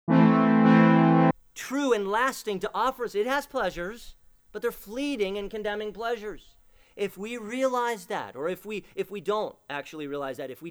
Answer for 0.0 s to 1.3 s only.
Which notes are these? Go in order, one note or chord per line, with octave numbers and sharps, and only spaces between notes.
E3 A3 C4
E3 A3 C4